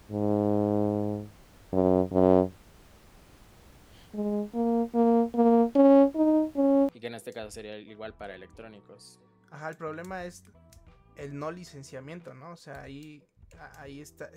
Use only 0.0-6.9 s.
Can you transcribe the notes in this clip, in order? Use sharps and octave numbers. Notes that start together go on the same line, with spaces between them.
G#2
F#2
F#2
G#3
A#3
A#3
A#3
C#4
D#4
C#4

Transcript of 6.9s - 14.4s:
Y que en este caso sería igual para electrónicos. Ajá, el problema es el no licenciamiento, ¿no? O sea, ahí, ahí está.